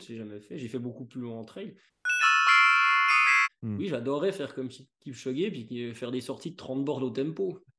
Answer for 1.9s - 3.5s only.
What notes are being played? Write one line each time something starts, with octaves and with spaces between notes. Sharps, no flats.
F#6 E7
C#6 E6 F6 A6 D#7 E7
C#6 E6 F6 A6 C7 D7
D#6 C7 C#7 D#7 E7
G#6 B6 C7 E7